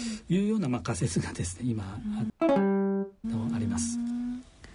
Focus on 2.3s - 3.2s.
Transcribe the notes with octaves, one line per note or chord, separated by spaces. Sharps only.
E4
C#4
G3